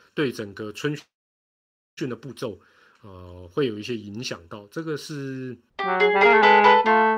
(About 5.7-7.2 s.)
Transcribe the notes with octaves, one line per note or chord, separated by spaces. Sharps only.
G4
F#3
G#4
G3
A#3 G#4 A#4
A3
G#3 A4 B4
A4 B4
A3 F4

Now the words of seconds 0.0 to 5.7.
对整个春训的步骤呃会有一些影响到，这个是。